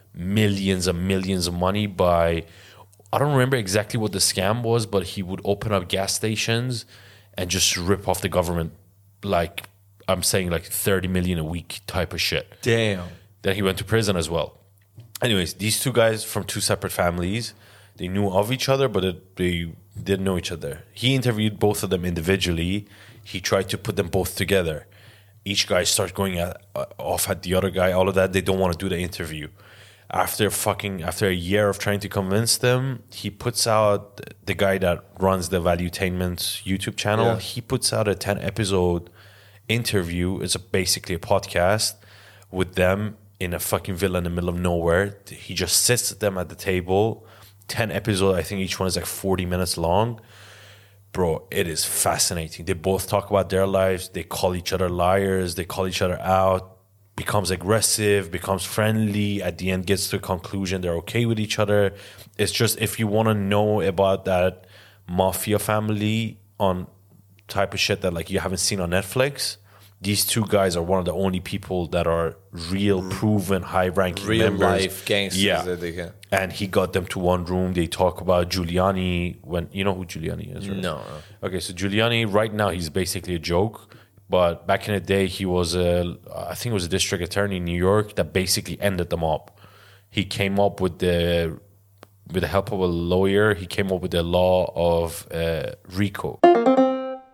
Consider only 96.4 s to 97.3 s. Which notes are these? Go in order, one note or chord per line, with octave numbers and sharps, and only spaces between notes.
F4
A#3
C4
C4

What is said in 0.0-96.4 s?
millions and millions of money by I don't remember exactly what the scam was, but he would open up gas stations and just rip off the government, like I'm saying, like 30 million a week type of shit. Damn. Then he went to prison as well. Anyways, these two guys from two separate families, they knew of each other, but it, they didn't know each other. He interviewed both of them individually. He tried to put them both together. Each guy starts going at, uh, off at the other guy. All of that, they don't want to do the interview. After fucking after a year of trying to convince them, he puts out the guy that runs the Valuetainment YouTube channel. Yeah. He puts out a ten episode interview. It's a, basically a podcast with them in a fucking villa in the middle of nowhere. He just sits them at the table. 10 episodes, I think each one is like 40 minutes long. Bro, it is fascinating. They both talk about their lives. They call each other liars. They call each other out. Becomes aggressive, becomes friendly. At the end, gets to a conclusion. They're okay with each other. It's just if you want to know about that mafia family on type of shit that like you haven't seen on Netflix. These two guys are one of the only people that are real, mm. proven, high-ranking Real members. life gangsters Yeah, that they can. and he got them to one room. They talk about Giuliani. When you know who Giuliani is, right? No. Okay, so Giuliani right now he's basically a joke, but back in the day he was a, I think it was a district attorney in New York that basically ended the mob. He came up with the with the help of a lawyer, he came up with the law of uh, RICO.